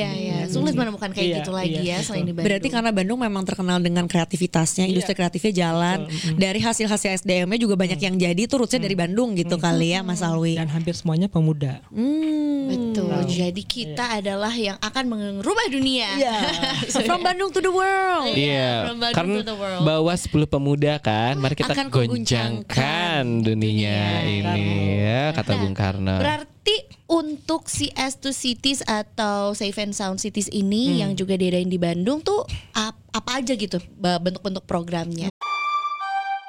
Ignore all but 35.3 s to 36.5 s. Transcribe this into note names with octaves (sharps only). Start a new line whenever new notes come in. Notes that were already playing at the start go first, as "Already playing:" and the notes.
D6
G5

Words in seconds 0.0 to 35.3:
Iya iya, sulit menemukan kayak Iya, gitu lagi iya, ya selain di Bandung. Berarti karena Bandung memang terkenal dengan kreativitasnya, industri Iya. kreatifnya jalan. Dari hasil-hasil SDM-nya juga banyak yang jadi tuh rootsnya dari Bandung gitu kali ya Mas Alwi. Dan hampir semuanya pemuda. Hmm. Betul. Jadi kita adalah yang akan merubah dunia. Iya. From Bandung to the world. Iya, from Bandung karena to the world. bawa 10 pemuda kan, mari kita Akan goncangkan dunia ini ya, kata Nah, Bung Karno. Berarti untuk si S2 Cities atau Safe and Sound Cities ini yang juga diadain di Bandung tuh ap- apa aja gitu bentuk-bentuk programnya.